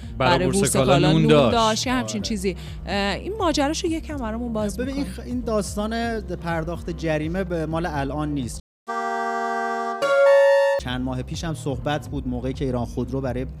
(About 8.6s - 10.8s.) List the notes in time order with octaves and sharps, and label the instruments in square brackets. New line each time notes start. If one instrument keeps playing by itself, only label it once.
[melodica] A#3 G4
[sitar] C#5 [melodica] F5
[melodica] A5 A#5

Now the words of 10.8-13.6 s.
چند ماه پیش هم صحبت بود موقعی که ایران خودرو برای